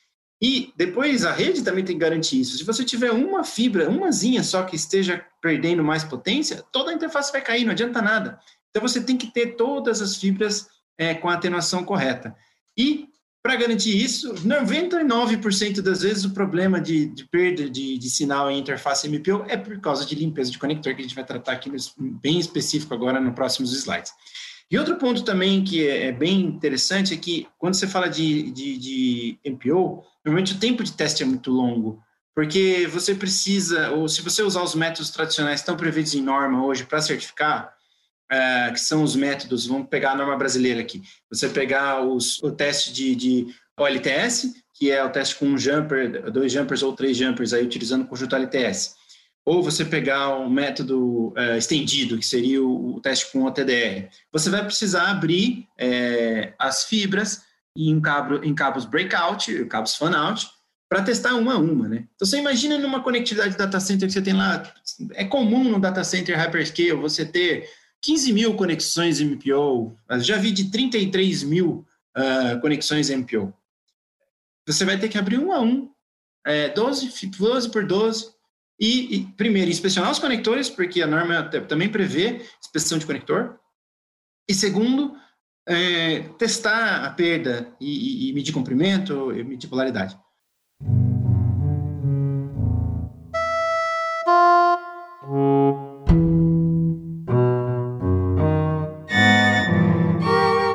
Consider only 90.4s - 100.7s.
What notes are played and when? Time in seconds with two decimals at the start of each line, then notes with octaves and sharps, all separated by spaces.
90.82 G1 B2
91.22 F#2 A#2
91.62 D3
91.99 C#3
92.55 A1 E2
93.34 E5
94.27 F4
95.24 C#3
96.07 F2 E3
97.27 B2
98.00 F#2
98.37 D#3
99.11 G#2 B3 D#4 F#5 A6 A#6
99.64 G2 A#2 E3 F3
100.23 G4 A#4 C#6